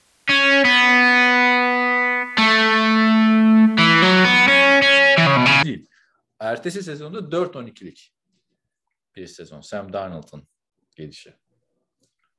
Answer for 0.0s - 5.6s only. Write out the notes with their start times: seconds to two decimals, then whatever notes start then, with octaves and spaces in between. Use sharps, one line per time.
0.30 C#4
0.65 B3
2.39 A3
3.78 E3
4.02 F#3
4.24 B3
4.48 C#4
4.82 C#4
5.17 E3
5.26 C#3
5.36 B2
5.46 C#3